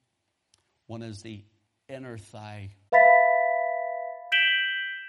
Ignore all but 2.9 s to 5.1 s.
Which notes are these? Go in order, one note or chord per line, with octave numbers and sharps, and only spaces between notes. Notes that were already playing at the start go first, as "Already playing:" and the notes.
B4 E5 F5 B5 A6 B6
G6 B6 D7 E7 F#7 G7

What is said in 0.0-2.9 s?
one is the inner thigh